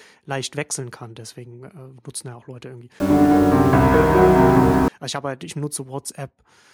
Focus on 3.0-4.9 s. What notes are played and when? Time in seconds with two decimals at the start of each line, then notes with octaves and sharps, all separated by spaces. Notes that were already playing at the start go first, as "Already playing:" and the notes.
Already playing: F#2 G3 D4
3.10 D3
3.31 F#2
3.52 C3
3.73 C2
3.94 D#3
4.15 F#3
4.36 C3
4.57 C2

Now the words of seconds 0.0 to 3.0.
leicht wechseln kann. Deswegen äh, nutzen ja auch Leute irgendwie.